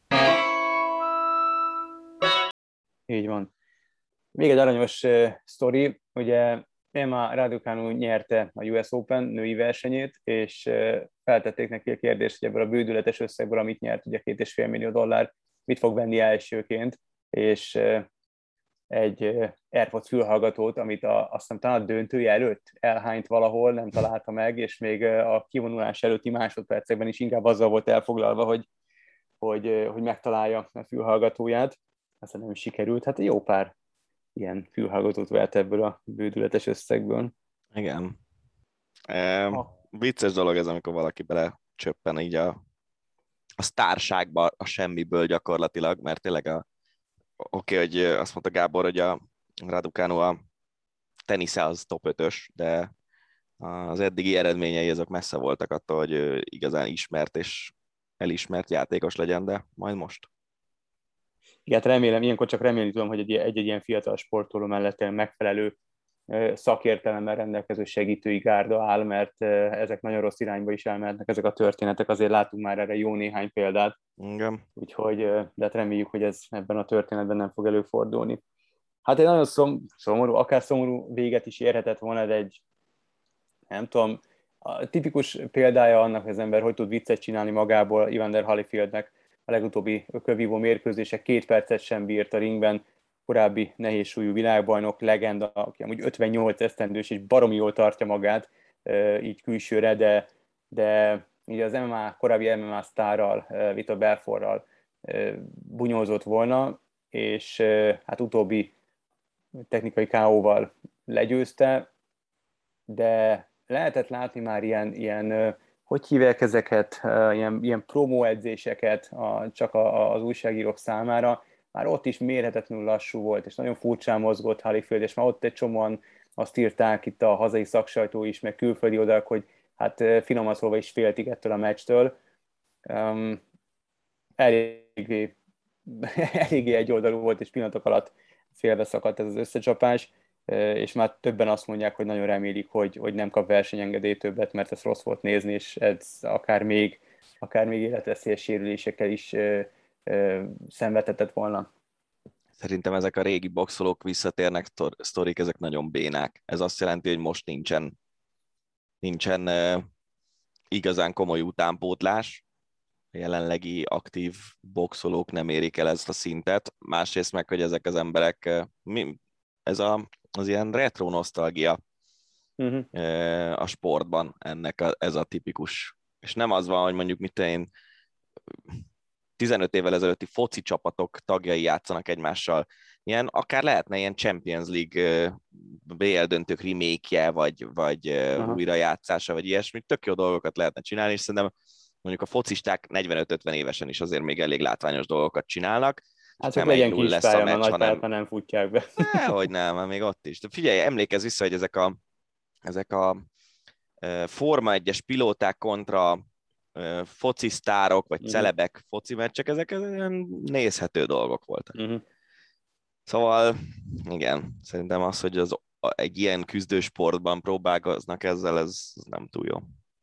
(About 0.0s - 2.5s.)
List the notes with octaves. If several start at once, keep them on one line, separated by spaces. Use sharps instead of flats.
C3 A#3 C#4
E4 C#6
E6
E4 F#4 C#5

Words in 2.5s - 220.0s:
Így van. Még egy aranyos uh, sztori, ugye Emma Raducanu nyerte a US Open női versenyét, és uh, feltették neki a kérdést, hogy ebből a bődületes összegből, amit nyert, ugye két és fél millió dollár, mit fog venni elsőként, és uh, egy AirPods fülhallgatót, amit a, azt hiszem talán a döntője előtt elhányt valahol, nem találta meg, és még a kivonulás előtti másodpercekben is inkább azzal volt elfoglalva, hogy, hogy, hogy megtalálja a fülhallgatóját. Aztán nem sikerült. Hát jó pár ilyen fülhallgatót vett ebből a bődületes összegből. Igen. E, vicces dolog ez, amikor valaki bele csöppen így a, a sztárságba a semmiből gyakorlatilag, mert tényleg a oké, okay, hogy azt mondta Gábor, hogy a Raducanu a tenisze az top 5-ös, de az eddigi eredményei azok messze voltak attól, hogy igazán ismert és elismert játékos legyen, de majd most. Igen, hát remélem, ilyenkor csak remélni tudom, hogy egy-egy ilyen fiatal sportoló mellett megfelelő szakértelemmel rendelkező segítői gárda áll, mert ezek nagyon rossz irányba is elmehetnek ezek a történetek, azért látunk már erre jó néhány példát. Igen. Úgyhogy, de hát reméljük, hogy ez ebben a történetben nem fog előfordulni. Hát egy nagyon szom, szomorú, akár szomorú véget is érhetett volna, de egy, nem tudom, a tipikus példája annak, hogy az ember hogy tud viccet csinálni magából Evander Holyfieldnek a legutóbbi kövívó mérkőzése két percet sem bírt a ringben, korábbi nehézsúlyú világbajnok, legenda, aki amúgy 58 esztendős és baromi jól tartja magát így külsőre, de, de így az MMA, korábbi MMA sztárral, Vita Belforral bunyózott volna, és hát utóbbi technikai KO-val legyőzte, de lehetett látni már ilyen, ilyen hogy hívják ezeket, ilyen, ilyen promo edzéseket a, csak a, az újságírók számára, már ott is mérhetetlenül lassú volt, és nagyon furcsán mozgott Halifield, és már ott egy csomóan azt írták itt a hazai szaksajtó is, meg külföldi oldalak, hogy hát finoman szólva is féltik ettől a meccstől. Um, eléggé, eléggé egy oldalú volt, és pillanatok alatt félbe szakadt ez az összecsapás, és már többen azt mondják, hogy nagyon remélik, hogy, hogy nem kap versenyengedély többet, mert ez rossz volt nézni, és ez akár még, akár még életveszélyes sérülésekkel is szenvedhetett volna. Szerintem ezek a régi boxolók visszatérnek sztorik, ezek nagyon bénák. Ez azt jelenti, hogy most nincsen, nincsen igazán komoly utánpótlás. A jelenlegi aktív boxolók nem érik el ezt a szintet. Másrészt meg, hogy ezek az emberek, mi, ez a, az ilyen retro nosztalgia uh-huh. uh, a sportban ennek a, ez a tipikus. És nem az van, hogy mondjuk mit én 15 évvel ezelőtti foci csapatok tagjai játszanak egymással. Ilyen, akár lehetne ilyen Champions League BL döntők remake vagy, vagy Aha. újrajátszása, vagy ilyesmi. Tök jó dolgokat lehetne csinálni, és szerintem mondjuk a focisták 45-50 évesen is azért még elég látványos dolgokat csinálnak. Hát nem legyen kis lesz a meccs, hanem... nem futják be. hogy nem, még ott is. De figyelj, emlékezz vissza, hogy ezek a, ezek a Forma 1-es pilóták kontra focisztárok, vagy uh-huh. celebek foci meccsek, ezek nézhető dolgok voltak. Uh-huh. Szóval, igen, szerintem az, hogy az, egy ilyen küzdősportban próbálkoznak ezzel, ez nem túl jó.